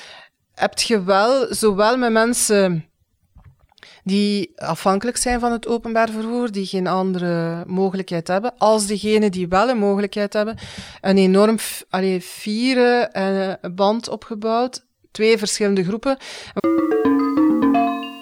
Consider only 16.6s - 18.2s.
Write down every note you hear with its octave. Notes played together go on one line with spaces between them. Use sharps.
E4
D#4
A4
C#4
D#6
D#4
A#3
C#4
F5
C6
F7